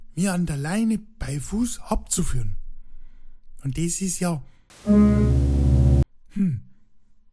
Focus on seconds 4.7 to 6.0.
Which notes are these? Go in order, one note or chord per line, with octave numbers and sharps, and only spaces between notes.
C#2 B2 G#3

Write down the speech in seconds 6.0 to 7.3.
hm.